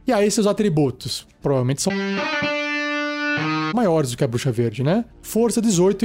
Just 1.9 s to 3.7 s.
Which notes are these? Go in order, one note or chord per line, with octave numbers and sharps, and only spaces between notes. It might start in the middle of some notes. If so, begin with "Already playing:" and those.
Already playing: G3
D4
D#4
D4
D4
D#3